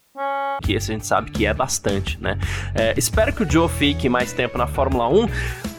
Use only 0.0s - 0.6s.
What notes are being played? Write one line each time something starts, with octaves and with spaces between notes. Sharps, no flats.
C#4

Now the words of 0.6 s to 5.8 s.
que esse a gente sabe que é bastante, né? É, espero que o Joe fique mais tempo na Fórmula 1